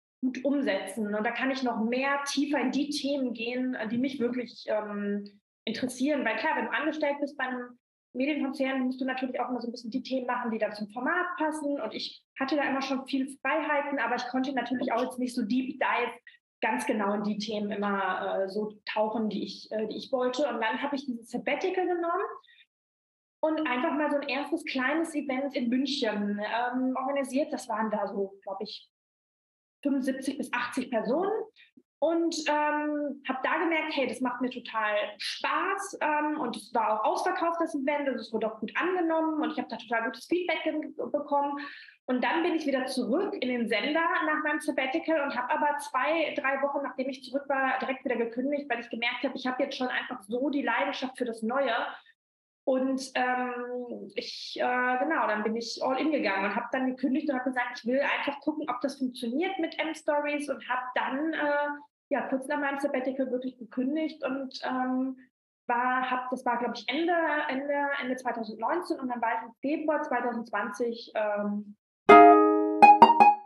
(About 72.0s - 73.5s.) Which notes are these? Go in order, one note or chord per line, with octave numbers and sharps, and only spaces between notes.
D#4 G#4 F5
G#5
A#5
G#5